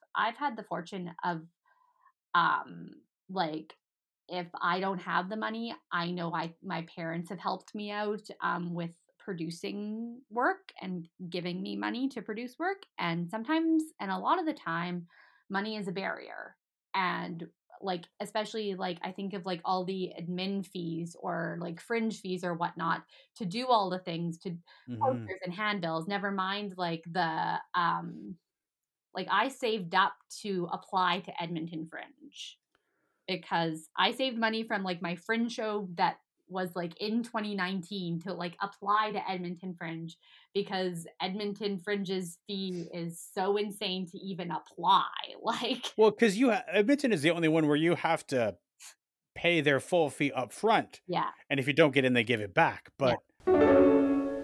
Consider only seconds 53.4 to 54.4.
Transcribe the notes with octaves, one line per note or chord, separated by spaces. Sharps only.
F#4
D4
A4
C#4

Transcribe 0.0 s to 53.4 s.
I've had the fortune of um like if I don't have the money, I know I my parents have helped me out um, with producing work and giving me money to produce work. And sometimes, and a lot of the time, money is a barrier. And like, especially like, I think of like all the admin fees or like fringe fees or whatnot to do all the things to mm-hmm. posters and handbills, never mind like the, um, like I saved up to apply to Edmonton Fringe because I saved money from like my fringe show that was like in 2019 to like apply to Edmonton Fringe because Edmonton Fringe's fee is so insane to even apply. Like, well, because you ha- Edmonton is the only one where you have to pay their full fee up front. Yeah, and if you don't get in, they give it back. But